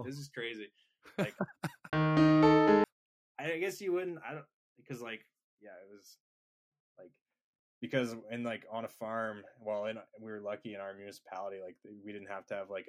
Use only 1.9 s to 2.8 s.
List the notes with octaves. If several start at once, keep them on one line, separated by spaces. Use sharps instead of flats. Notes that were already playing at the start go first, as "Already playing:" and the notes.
D#3
D#4
A4
G#3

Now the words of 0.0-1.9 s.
this is crazy. Like,